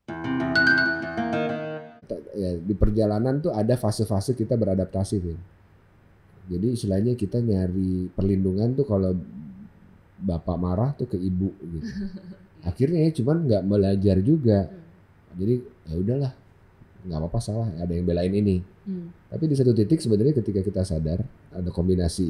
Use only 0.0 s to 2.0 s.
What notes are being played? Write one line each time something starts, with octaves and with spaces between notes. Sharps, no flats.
E2
C3
E2
C3 F#6
E2 G6
F#6
E2
E2
A#3
D#3
D#3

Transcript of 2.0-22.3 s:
ta- ta- ya, di perjalanan tuh ada fase-fase kita beradaptasi Vin. Jadi istilahnya kita nyari perlindungan tuh kalau bapak marah tuh ke ibu gitu. Akhirnya ya cuman nggak belajar juga. Jadi ya udahlah nggak apa-apa salah ada yang belain ini. Hmm. Tapi di satu titik sebenarnya ketika kita sadar ada kombinasi